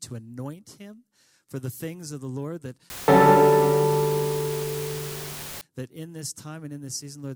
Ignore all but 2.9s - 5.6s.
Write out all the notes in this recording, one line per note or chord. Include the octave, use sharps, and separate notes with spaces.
D3 F#3 G3 C#4 A4